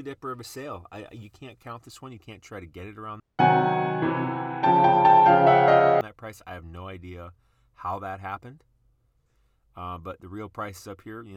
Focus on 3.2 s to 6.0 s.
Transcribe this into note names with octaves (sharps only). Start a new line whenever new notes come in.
C3 D#3 F#3 F#5 G#5
C3 E3
C#3 F3 G5 A5
G5 A5
G5 A5
C#3 F3 F5 G5
E5 F#5
D#5 F5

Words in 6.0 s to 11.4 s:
that price. I have no idea how that happened. Uh, but the real price is up here, you